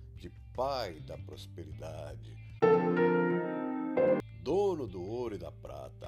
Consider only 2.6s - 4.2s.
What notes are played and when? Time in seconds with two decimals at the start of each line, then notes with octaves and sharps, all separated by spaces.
2.62 D3 F3 C4 F4 A4
2.97 A#4
3.30 C4 D#4 A4
3.97 D#3 G3 A#3 D4 C5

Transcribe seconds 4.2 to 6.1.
dono do ouro e da prata.